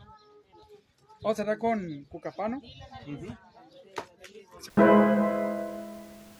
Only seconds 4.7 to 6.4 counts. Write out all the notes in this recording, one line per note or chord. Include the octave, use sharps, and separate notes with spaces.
G#3 E4 B4 C5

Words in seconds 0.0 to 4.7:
Vamos a cerrar con Cucapano. Se